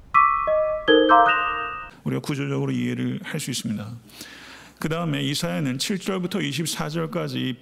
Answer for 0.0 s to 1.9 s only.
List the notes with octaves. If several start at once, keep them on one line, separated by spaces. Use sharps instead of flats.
C#6 D6 E6 B6 D#7
D#5
D#4 A4 A#4 C5 G#6 G7
F5 A#5 C6 D6 E6 G6
D#6 F#6 G6 A#6 E7 F7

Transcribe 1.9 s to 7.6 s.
우리가 구조적으로 이해를 할수 있습니다. 그 다음에 이사야는 7절부터 24절까지